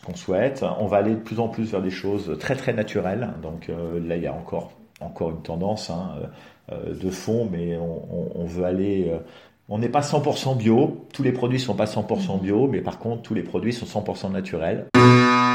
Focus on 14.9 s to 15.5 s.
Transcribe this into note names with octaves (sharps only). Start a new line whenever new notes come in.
B2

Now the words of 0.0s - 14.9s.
qu'on souhaite. On va aller de plus en plus vers des choses très très naturelles. Donc là, il y a encore encore une tendance hein, euh, euh, de fond, mais on, veut aller. Euh, on n'est pas 100% bio, tous les produits sont pas 100% bio, mais par contre tous les produits sont 100% naturels